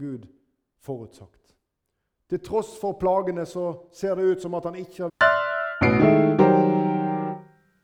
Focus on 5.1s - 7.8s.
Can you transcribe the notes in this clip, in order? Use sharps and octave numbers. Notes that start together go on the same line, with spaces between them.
D5 E5 C6 F6 F#6 A6
A1 B2 B3 C7 D7
D#3 G#3 A3 E4
D#3 F#3 G3 G4 A#4 C5